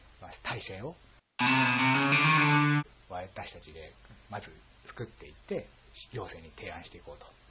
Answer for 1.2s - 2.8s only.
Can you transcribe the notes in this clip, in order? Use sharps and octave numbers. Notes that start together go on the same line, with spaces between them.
B2
C3
B2
C3
C#3
D3
D#3
D3